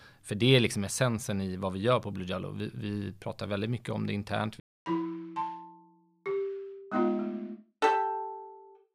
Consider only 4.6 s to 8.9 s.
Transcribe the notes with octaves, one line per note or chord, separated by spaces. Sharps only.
F3 E4 B5
A5 C6
G4
G#3 B3 D#4 F4 D#5 F5
A3
G4 A4